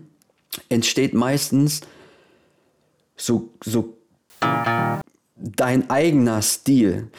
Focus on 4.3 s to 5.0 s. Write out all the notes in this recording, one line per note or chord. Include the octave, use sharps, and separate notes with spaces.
A#2 C#3 E3
A#2
D#3 G3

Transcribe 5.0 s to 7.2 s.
dein eigener Stil.